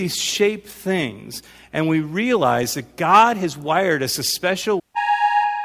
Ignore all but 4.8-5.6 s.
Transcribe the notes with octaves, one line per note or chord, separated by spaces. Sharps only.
G#5 A#5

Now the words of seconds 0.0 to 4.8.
these shaped things and we realize that God has wired us a special